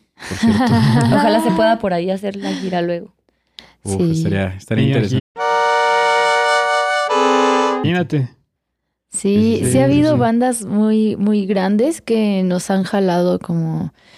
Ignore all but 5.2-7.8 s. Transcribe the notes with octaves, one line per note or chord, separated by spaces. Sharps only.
A#4 D5 F#5
C4 G#4 A4 B4 D5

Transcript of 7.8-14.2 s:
Imagínate. Sí, Sí, sí, sí, ha habido sí. bandas muy, muy grandes que nos han jalado como,